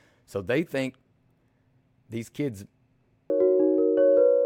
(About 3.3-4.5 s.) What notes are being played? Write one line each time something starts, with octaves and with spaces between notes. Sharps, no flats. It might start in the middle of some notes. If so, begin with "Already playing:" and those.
Already playing: D#4 F#4 A#4 C#5
F#4
D#4
A#4
C#5
B4